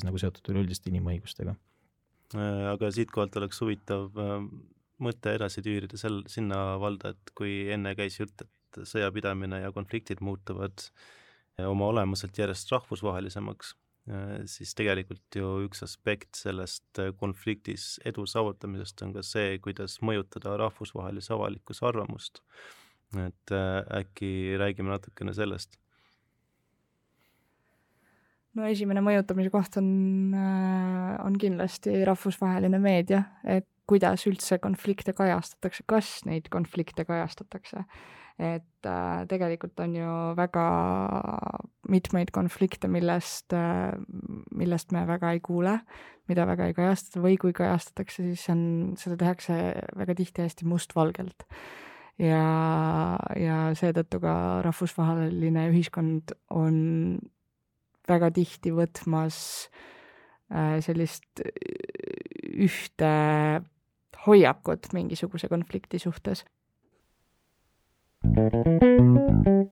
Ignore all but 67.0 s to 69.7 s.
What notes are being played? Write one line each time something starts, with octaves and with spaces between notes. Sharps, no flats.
A1
A2
A#2
E3
B3
B2
C#4
G#1
G3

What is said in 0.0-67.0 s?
siis nagu seotud üleüldiste inimõigustega. Äh, aga siitkohalt oleks huvitav äh, mõte edasi tüürida sel, sinna valda, et kui enne käis jutt, et sõjapidamine ja konfliktid muutuvad oma olemuselt järjest rahvusvahelisemaks siis tegelikult ju üks aspekt sellest äh, konfliktis edu saavutamisest on ka see, kuidas mõjutada rahvusvahelise avalikkuse arvamust. et äh, äkki räägime natukene sellest? no esimene mõjutamise koht on, on kindlasti rahvusvaheline meedia, et kuidas üldse konflikte kajastatakse, kas neid konflikte kajastatakse et äh, tegelikult on ju väga mitmeid konflikte, millest äh,, millest me väga ei kuule, mida väga ei kajastata või kui kajastatakse, siis on, seda tehakse väga tihti hästi mustvalgelt. ja, ja seetõttu ka rahvusvaheline ühiskond on väga tihti võtmas äh, sellist ühte hoiakut mingisuguse konflikti suhtes